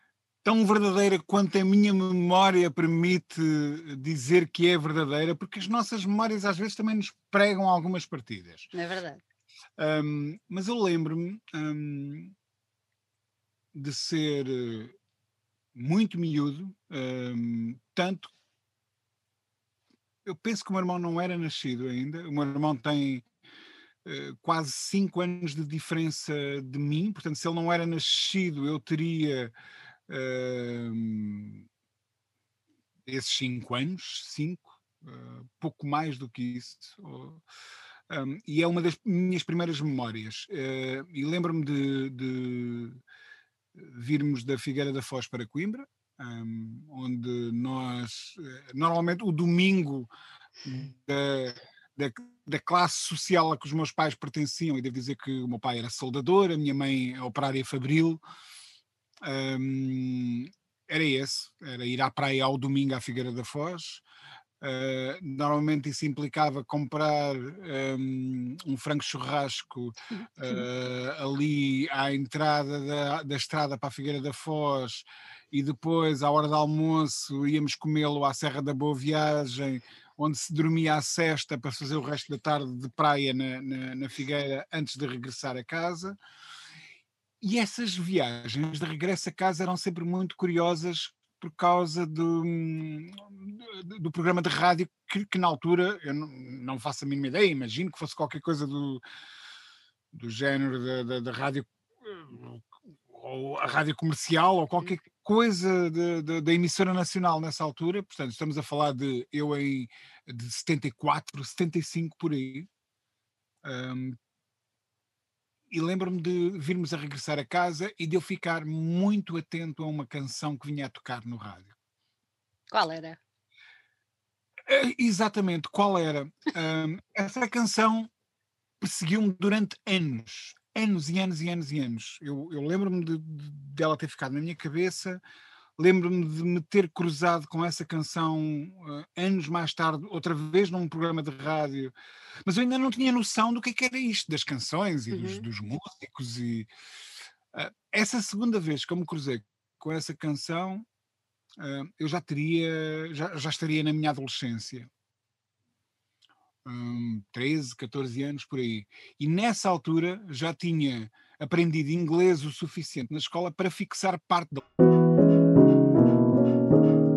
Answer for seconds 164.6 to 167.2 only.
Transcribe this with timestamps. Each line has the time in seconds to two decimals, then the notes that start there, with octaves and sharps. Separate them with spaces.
164.79 E3 B3 F#4
165.17 E3 G#3 C#4
165.56 C#3 G#3 D#4 F#4
165.94 B2 A#3 E4
166.33 B2 A#3 C#4
166.71 D#3 A#3 C#4 G#4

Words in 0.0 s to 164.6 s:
tão verdadeira quanto a minha memória permite dizer que é verdadeira, porque as nossas memórias às vezes também nos pregam algumas partidas. não é verdade? Hum, mas eu lembro-me hum, de ser eh, muito miúdo, hum, tanto eu penso que o meu irmão não era nascido ainda. O meu irmão tem quase 5 anos de diferença de mim, portanto, se ele não era nascido, eu teria hum, esses 5 anos, 5, pouco mais do que isso. ou- hum, e é uma das minhas primeiras memórias. Eh, e lembro-me de, de virmos da Figueira da Foz para Coimbra, hum, onde nós, eh, normalmente, o domingo da, da, da classe social a que os meus pais pertenciam, e devo dizer que o meu pai era soldador, a minha mãe é operária fabril, hum, era esse, era ir à praia ao domingo à Figueira da Foz. Uh, normalmente isso implicava comprar um, um frango churrasco uh, ali à entrada da, da estrada para a Figueira da Foz e depois, à hora do almoço, íamos comê-lo à Serra da Boa Viagem, onde se dormia à sesta para fazer o resto da tarde de praia na, na, na Figueira antes de regressar a casa. E essas viagens de regresso a casa eram sempre muito curiosas por causa do, do, programa de rádio que, que, na altura eu não, não, faço a mínima ideia, imagino que fosse qualquer coisa do, do género da, da, da rádio ou a rádio comercial ou qualquer coisa da emissora nacional nessa altura, portanto estamos a falar de eu em de 74, 75 por aí. Um, e lembro-me de virmos a regressar a casa e de eu ficar muito atento a uma canção que vinha a tocar no rádio. Qual era? É, exatamente, qual era? Um, essa canção perseguiu-me durante anos, anos e anos e anos e anos. Eu, eu lembro-me de, de, dela ter ficado na minha cabeça, lembro-me de me ter cruzado com essa canção uh, anos mais tarde, outra vez num programa de rádio, mas eu ainda não tinha noção do que, é que era isto, das canções e dos, Uhum. dos músicos. E uh, essa segunda vez que eu me cruzei com essa canção, uh, eu já teria, já, já estaria na minha adolescência. Um, 13, 14 anos por aí. E nessa altura já tinha aprendido inglês o suficiente na escola para fixar parte da